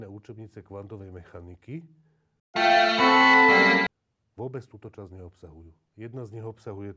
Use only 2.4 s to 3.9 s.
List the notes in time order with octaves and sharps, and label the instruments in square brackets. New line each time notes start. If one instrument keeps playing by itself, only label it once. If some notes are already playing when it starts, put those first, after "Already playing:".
[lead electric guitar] A3 [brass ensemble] F4 F5 G5
[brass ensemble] C4 A4 [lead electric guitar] F#4 [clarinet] B5
[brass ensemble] F#2 G3 [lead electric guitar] A#3